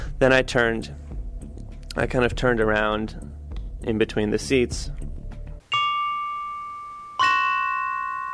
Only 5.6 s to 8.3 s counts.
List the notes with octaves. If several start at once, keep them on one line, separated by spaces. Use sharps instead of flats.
D6 C#7 F7
C6 C#6 F#6 A#6 E7